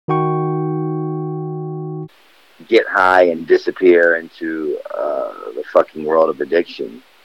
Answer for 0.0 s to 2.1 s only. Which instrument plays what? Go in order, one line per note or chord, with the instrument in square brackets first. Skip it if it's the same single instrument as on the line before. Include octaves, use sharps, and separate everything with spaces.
[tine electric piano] D#3 D#4 F#4 G5 C#6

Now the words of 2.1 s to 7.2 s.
get high and disappear into uh, the fucking world of addiction.